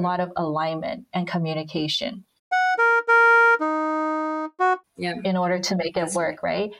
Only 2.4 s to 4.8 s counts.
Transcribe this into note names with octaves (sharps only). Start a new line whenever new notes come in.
F#5
A#4
A#4
D#4
F#4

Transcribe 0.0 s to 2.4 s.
a lot of alignment and communication.